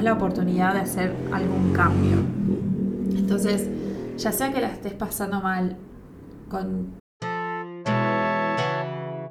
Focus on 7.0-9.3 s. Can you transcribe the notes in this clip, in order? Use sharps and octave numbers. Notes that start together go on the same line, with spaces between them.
F3 A4
B2 E3 G#3 C#5 E5 A5
C#3 E3 F#4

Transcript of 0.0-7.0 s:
la oportunidad de hacer algún cambio. Entonces, ya sea que la estés pasando mal con